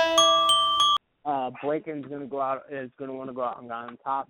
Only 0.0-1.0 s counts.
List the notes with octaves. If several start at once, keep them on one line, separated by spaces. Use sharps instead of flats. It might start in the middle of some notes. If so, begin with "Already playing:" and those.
Already playing: E4
D6
G7
D6